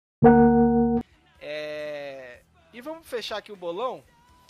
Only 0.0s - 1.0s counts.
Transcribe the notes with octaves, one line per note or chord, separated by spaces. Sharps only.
D2 A#3 A#4 F#5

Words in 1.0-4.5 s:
É... E vamos fechar aqui o bolão.